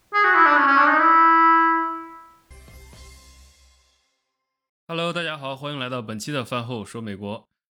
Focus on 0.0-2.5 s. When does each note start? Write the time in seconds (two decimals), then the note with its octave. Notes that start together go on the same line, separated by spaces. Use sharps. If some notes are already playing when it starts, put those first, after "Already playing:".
0.14 G#4
0.24 F#4
0.35 E4
0.46 D4
0.57 C#4
0.67 C#4
0.77 D4
0.88 D#4
0.99 E4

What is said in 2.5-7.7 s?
Hello，大家好，欢迎来到本期的饭后说美国。